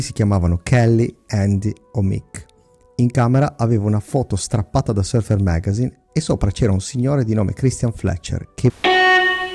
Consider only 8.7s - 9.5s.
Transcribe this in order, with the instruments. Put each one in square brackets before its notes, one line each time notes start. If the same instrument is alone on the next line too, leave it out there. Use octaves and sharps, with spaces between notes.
[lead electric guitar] F#4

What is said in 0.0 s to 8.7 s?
si chiamavano Kelly, Andy o Mick. In camera avevo una foto strappata da Surfer Magazine e sopra c'era un signore di nome Christian Fletcher che